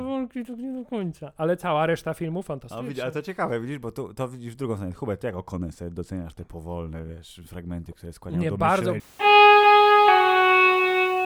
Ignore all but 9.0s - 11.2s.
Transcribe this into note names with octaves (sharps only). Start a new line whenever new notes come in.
G#4
G#4
F#4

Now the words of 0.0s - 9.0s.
walki tak nie do końca. Ale cała reszta filmu A fantastyczna. widzi, ale to ciekawe, widzisz, bo tu, to widzisz w drugą stronę. Hubert, ty jako koneser doceniasz te powolne, wiesz, fragmenty, które skłaniają Nie, do bardzo, myślenia.